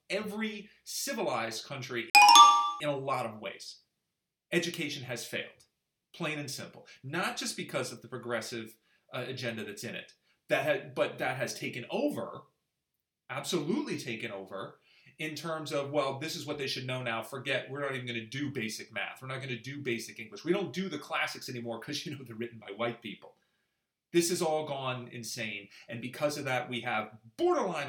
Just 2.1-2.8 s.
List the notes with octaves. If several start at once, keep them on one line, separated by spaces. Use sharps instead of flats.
G#5
B5
A#5
D6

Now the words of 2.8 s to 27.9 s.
in a lot of ways. Education has failed, plain and simple. Not just because of the progressive uh, agenda that's in it, that ha- but that has taken over absolutely taken over in terms of, well, this is what they should know now. Forget, we're not even going to do basic math. We're not going to do basic English. We don't do the classics anymore because, you know, they're written by white people. This has all gone insane. And because of that, we have borderline